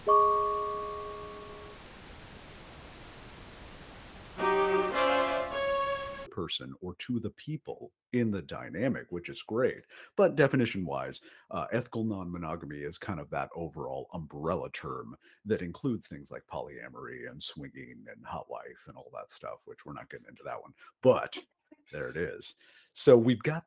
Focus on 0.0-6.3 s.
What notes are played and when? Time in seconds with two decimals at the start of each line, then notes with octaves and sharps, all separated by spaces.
0.07 G#4 D#5 C#6 D6
4.38 F#3 D#4 G4
4.93 C#4 F4 C5 D5 E5
5.52 C#5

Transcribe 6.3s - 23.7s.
person or to the people in the dynamic, which is great. But definition wise, uh, ethical non monogamy is kind of that overall umbrella term that includes things like polyamory and swinging and hot wife and all that stuff, which we're not getting into that one. But there it is. So we've got